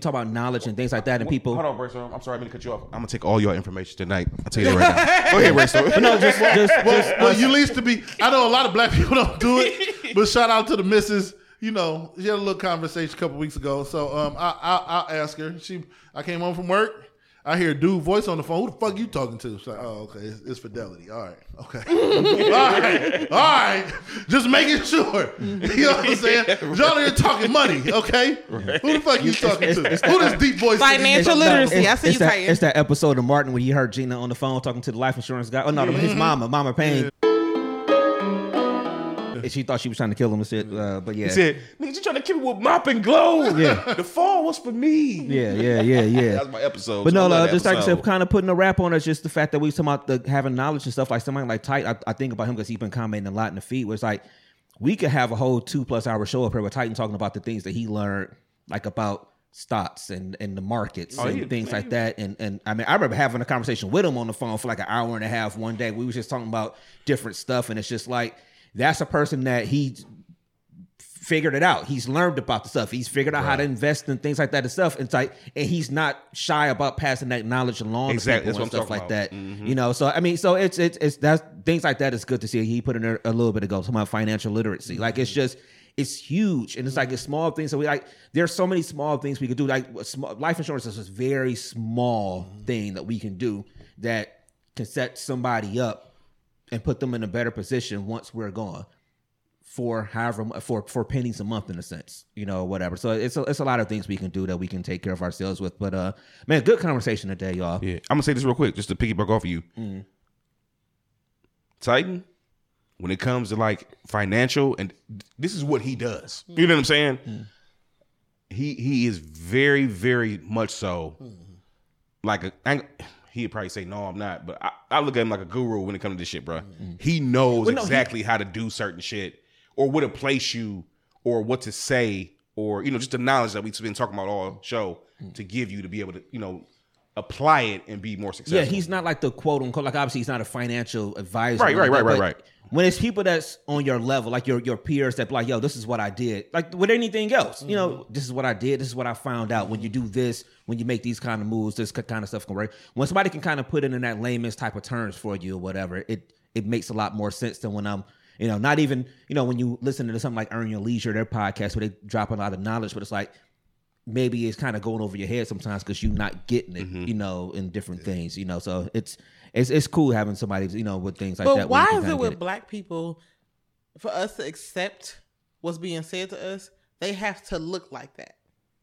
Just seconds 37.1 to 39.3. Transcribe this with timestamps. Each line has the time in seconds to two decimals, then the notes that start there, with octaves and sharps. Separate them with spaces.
37.23 E4 A4
37.55 C4
37.88 D#4 G#4 C#5
38.20 G3
38.53 B3 D#4 F#4
38.85 E3
39.18 A3